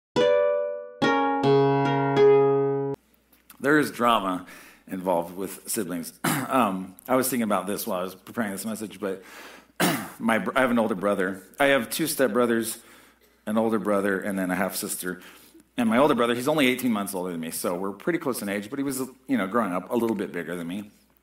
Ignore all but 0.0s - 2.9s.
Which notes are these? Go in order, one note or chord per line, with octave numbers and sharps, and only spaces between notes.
B4 D5
C#4 A#4
C#3
A#4
G#4